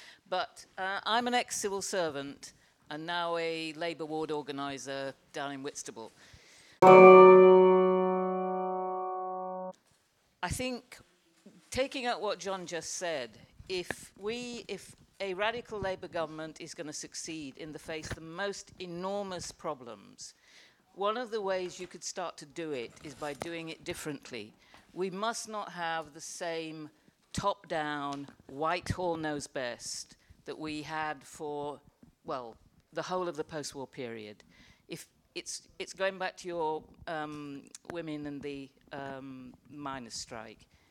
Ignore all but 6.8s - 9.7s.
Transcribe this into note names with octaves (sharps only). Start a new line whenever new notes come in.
F#3 D5